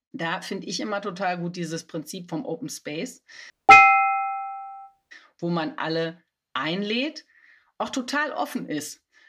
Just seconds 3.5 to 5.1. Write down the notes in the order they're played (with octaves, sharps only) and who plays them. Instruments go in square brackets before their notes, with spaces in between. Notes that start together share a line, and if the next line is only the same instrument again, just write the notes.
[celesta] G5 E6 C7 D#7